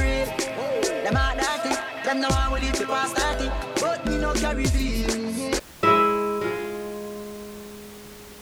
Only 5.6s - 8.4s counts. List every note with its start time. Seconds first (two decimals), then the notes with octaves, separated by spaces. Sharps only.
5.83 G#3 E4 E5
6.41 G#3 F4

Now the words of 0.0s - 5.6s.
real, them a dirty. Them no one with it to pass 30. But me no carry feelings.